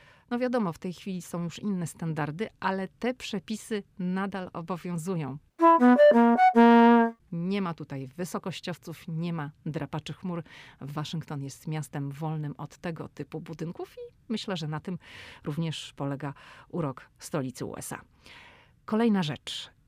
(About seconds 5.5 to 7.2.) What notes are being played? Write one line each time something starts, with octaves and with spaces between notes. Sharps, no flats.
E4
B3
D5
A#3
F#5
A#3